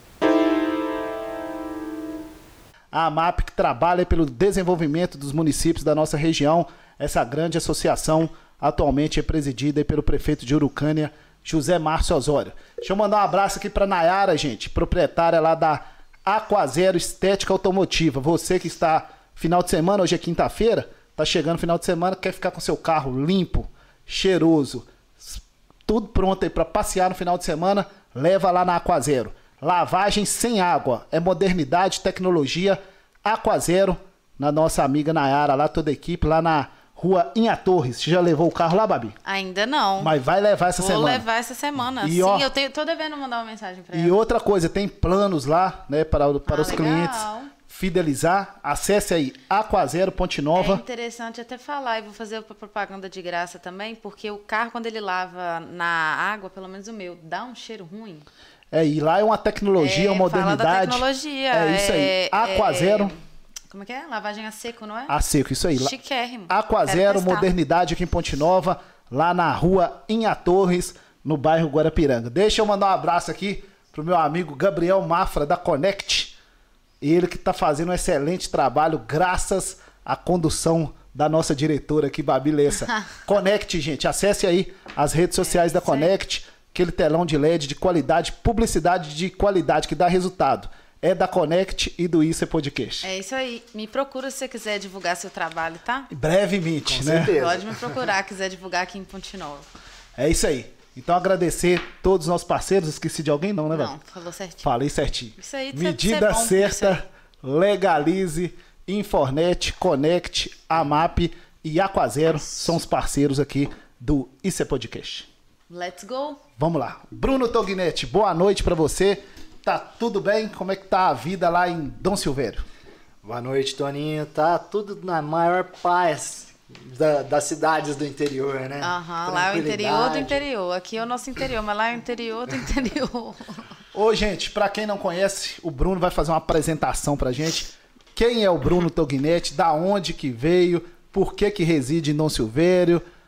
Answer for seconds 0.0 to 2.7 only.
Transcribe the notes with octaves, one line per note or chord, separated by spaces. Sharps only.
D#4 E4 G4 A4 C5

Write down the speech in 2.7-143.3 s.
a AMAP que trabalha pelo desenvolvimento dos municípios da nossa região, essa grande associação atualmente é presidida pelo prefeito de Urucânia, José Márcio Osório. Deixa eu mandar um abraço aqui para Nayara, gente, proprietária lá da Aquazero Estética Automotiva. Você que está final de semana, hoje é quinta-feira, tá chegando final de semana, quer ficar com seu carro limpo, cheiroso, tudo pronto aí para passear no final de semana, leva lá na Aquazero. Lavagem sem água, é modernidade, tecnologia, Aquazero, na nossa amiga Nayara, lá toda a equipe, lá na Rua Inha Torres. Você já levou o carro lá, Babi? Ainda não. Mas vai levar essa Vou semana. Vou levar essa semana. E, Sim, ó, eu tenho, tô devendo mandar uma mensagem pra ela. E outra coisa, tem planos lá, né, para, para Ah, os legal. clientes fidelizar. Acesse aí Aquazero Ponte É Nova. interessante até falar, e vou fazer propaganda de graça também, porque o carro, quando ele lava na água, pelo menos o meu, dá um cheiro ruim. É, e lá é uma tecnologia, é, uma modernidade. Fala da tecnologia. É isso aí. é- Aquazero é- como é que é? Lavagem a seco, não é? a seco, isso aí. Chiquérrimo. Aquazero. Modernidade aqui em Ponte Nova, lá na rua Inha Torres, no bairro Guarapiranga. Deixa eu mandar um abraço aqui pro meu amigo Gabriel Mafra da Connect. Ele que está fazendo um excelente trabalho graças à condução da nossa diretora aqui, Babi Lessa. Connect, gente, acesse aí as redes sociais da isso aí. Aquele telão de LED de qualidade, publicidade de qualidade que dá resultado. É da Connect e do Isso é Podcast. É isso aí. Me procura se você quiser divulgar seu trabalho, tá? Brevemente, Com né? certeza. Pode me procurar, quiser divulgar aqui em Ponte Nova. É isso aí. Então agradecer todos os nossos parceiros. Esqueci de alguém, não, né, Não, velho? falou certinho. Falei certinho. Isso aí, isso Medida é bom, certa, legalize, Infornet, Connect, Amap e Aquazero são os parceiros aqui do Isso é Podcast. Let's go. Vamos lá. Bruno Tognetti, boa noite pra você. Tá tudo bem? Como é que tá a vida lá em Dom Silvério? Boa noite, Toninho. Tá tudo na maior paz da- das cidades do interior, né? Aham, lá é o interior do interior. Aqui é o nosso interior, mas lá é o interior do interior. Ô, gente, pra quem não conhece, o Bruno vai fazer uma apresentação pra gente. Quem é o Bruno Tognetti? Da onde que veio? Por que que reside em Dom Silvério?